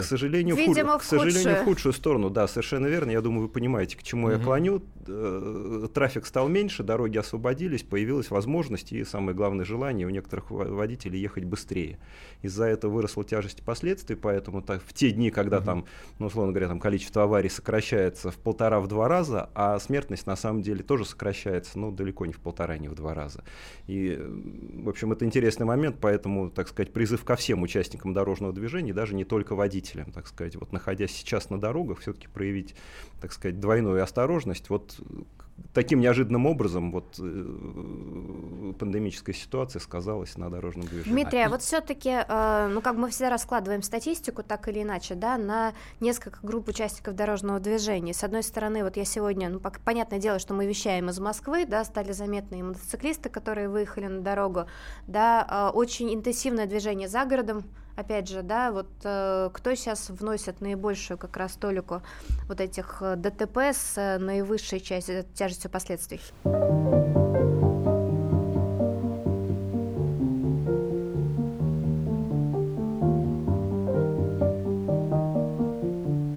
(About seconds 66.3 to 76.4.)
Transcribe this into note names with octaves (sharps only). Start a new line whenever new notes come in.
G2 D5
D#5
D5
D#3
C5
G1 D5
G2 D5
C5
G1 A#4
G2 G4
G2 D#5
D#3
G2
G2
A#3 D5
A#3
G2
G2
A#3
D2
C3
D2
F3 A#4
F3
D2
A#3
D#2
D#2
A3
D3
D3 G4
A3
D#2 F4
D#2
G2
G3
C5
D#3 A#4
G2
G2 D5
G3
D#3 D5
D#3 D#5
A#3 D5
A#3
F3
D3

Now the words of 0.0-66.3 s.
К сожалению, Видимо, худ... в, к сожалению в худшую сторону, да, совершенно верно. Я думаю, вы понимаете, к чему угу. я клоню. Э, трафик стал меньше, дороги освободились, появилась возможность и, самое главное, желание у некоторых водителей ехать быстрее. Из-за этого выросла тяжесть последствий, поэтому так, в те дни, когда угу. там, ну, условно говоря, там количество аварий сокращается в полтора-два раза, а смертность на самом деле тоже сокращается, ну, далеко не в полтора, не в два раза. И, в общем, это интересный момент, поэтому, так сказать, призыв ко всем участникам дороги дорожного движения, даже не только водителям, так сказать. Вот находясь сейчас на дорогах, все-таки проявить, так сказать, двойную осторожность. Вот таким неожиданным образом вот э, пандемическая ситуация сказалась на дорожном движении. Дмитрий, а вот все-таки, э, ну как мы всегда раскладываем статистику так или иначе, да, на несколько групп участников дорожного движения. С одной стороны, вот я сегодня, ну понятное дело, что мы вещаем из Москвы, да, стали заметны и мотоциклисты, которые выехали на дорогу, да, э, очень интенсивное движение за городом, опять же, да, вот э, кто сейчас вносит наибольшую как раз толику вот этих э, ДТП с э, наивысшей частью, тяжестью последствий?